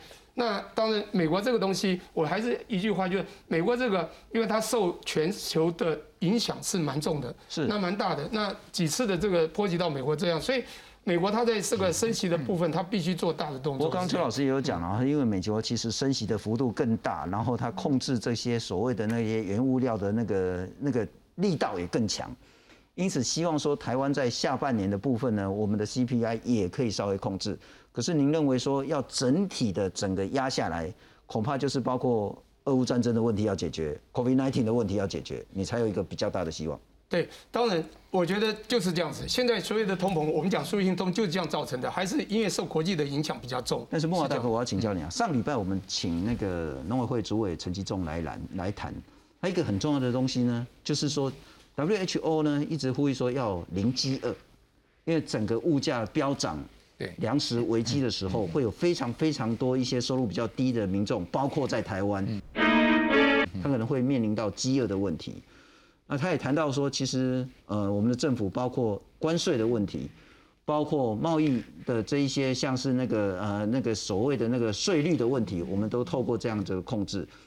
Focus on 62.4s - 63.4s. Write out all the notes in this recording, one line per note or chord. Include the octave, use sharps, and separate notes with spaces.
A3 A#3 D#4 E4
C#4 A4 D5